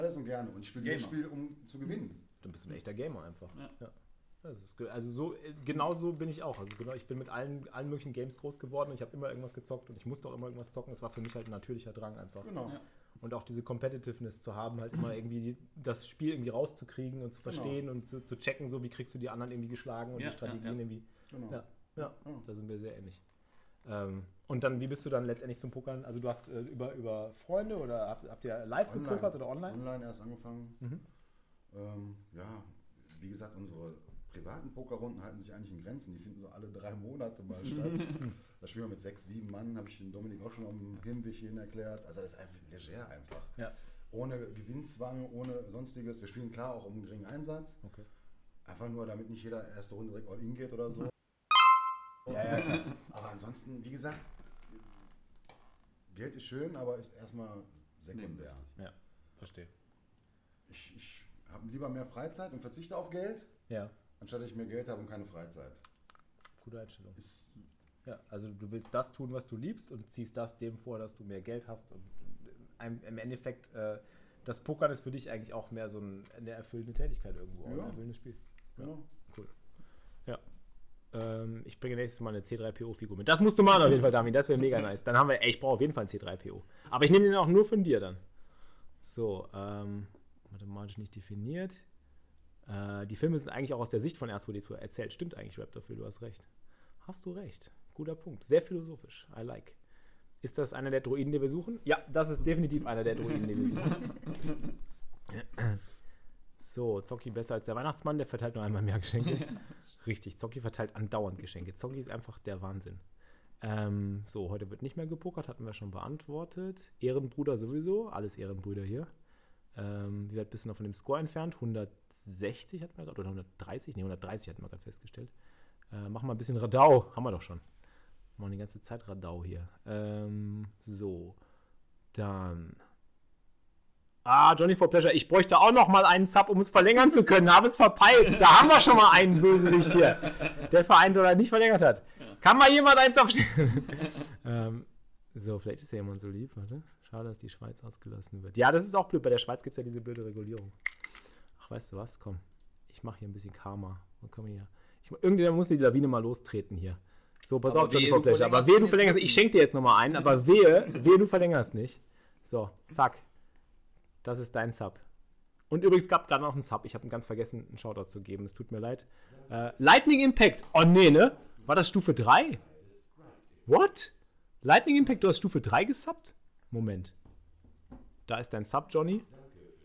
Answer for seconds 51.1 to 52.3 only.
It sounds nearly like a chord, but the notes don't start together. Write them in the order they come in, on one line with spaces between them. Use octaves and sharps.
D#6 C6 E6